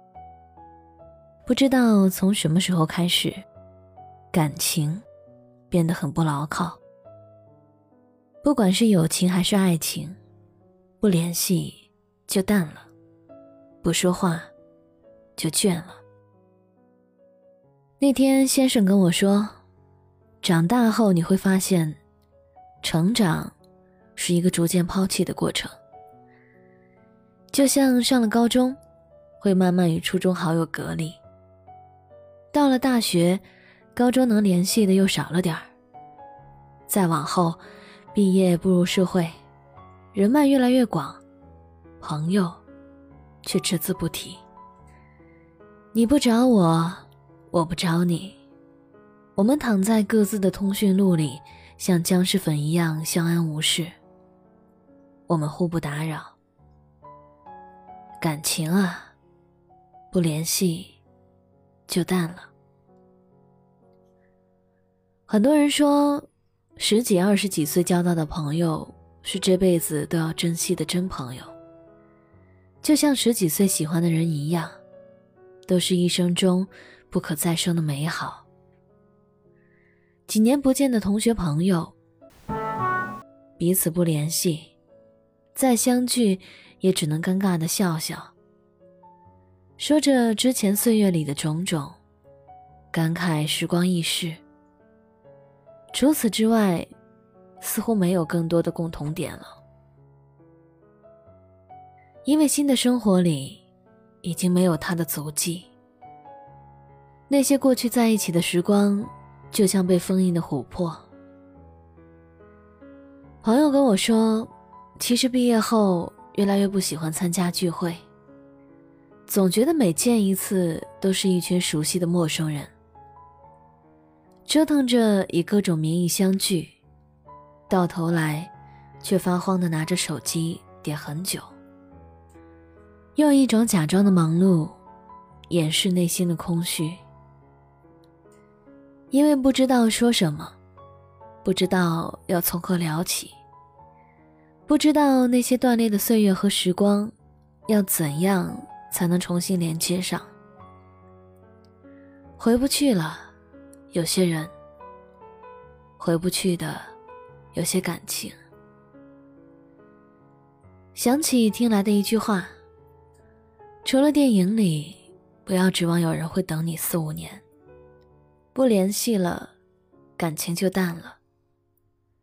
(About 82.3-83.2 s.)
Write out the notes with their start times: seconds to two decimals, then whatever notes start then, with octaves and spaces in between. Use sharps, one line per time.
82.49 D#3 G#3 A3 C4 A4
82.78 B2 G#3 C4 F#4